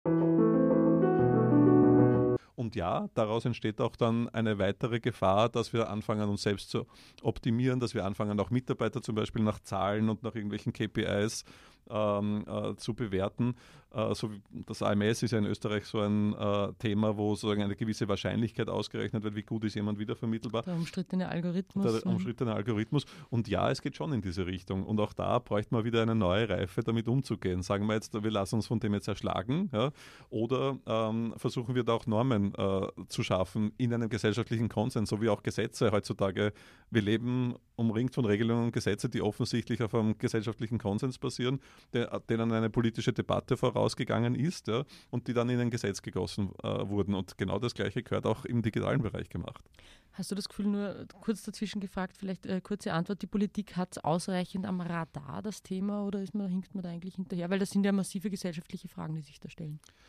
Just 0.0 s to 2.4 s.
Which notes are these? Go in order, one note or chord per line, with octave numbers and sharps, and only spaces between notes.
E3
E3
A3
C4
E3
E3
F#4
B2
A3
D4
F#4
B2
B2
B2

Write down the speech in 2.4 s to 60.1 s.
Und ja, daraus entsteht auch dann eine weitere Gefahr, dass wir anfangen, uns selbst zu optimieren, dass wir anfangen, auch Mitarbeiter zum Beispiel nach Zahlen und nach irgendwelchen KPIs ähm, äh, zu bewerten. Äh, so das AMS ist ja in Österreich so ein äh, Thema, wo sozusagen eine gewisse Wahrscheinlichkeit ausgerechnet wird, wie gut ist jemand wiedervermittelbar. Der umstrittene Algorithmus. Der umstrittene Algorithmus. Und ja, es geht schon in diese Richtung. Und auch da bräuchte man wieder eine neue Reife, damit umzugehen. Sagen wir jetzt, wir lassen uns von dem jetzt erschlagen. Ja? Oder ähm, versuchen wir da auch Normen äh, zu schaffen in einem gesellschaftlichen Konsens, so wie auch Gesetze heutzutage. Wir leben umringt von Regelungen und Gesetzen, die offensichtlich auf einem gesellschaftlichen Konsens basieren, der, denen eine politische Debatte vorausgegangen ist ja, und die dann in ein Gesetz gegossen äh, wurden. Und genau das Gleiche gehört auch im digitalen Bereich gemacht. Hast du das Gefühl, nur kurz dazwischen gefragt, vielleicht äh, kurze Antwort, die Politik hat ausreichend am Radar, das Thema, oder ist man, hinkt man da eigentlich hinterher? Weil das sind ja massive gesellschaftliche Fragen, die sich da stellen.